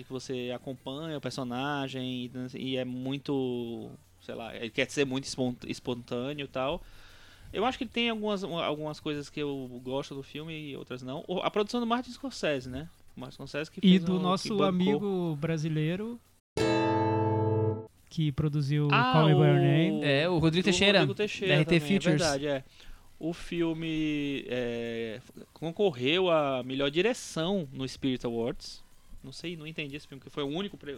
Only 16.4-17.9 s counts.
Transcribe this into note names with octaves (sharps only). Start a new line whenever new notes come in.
G#2 B2 E4 A4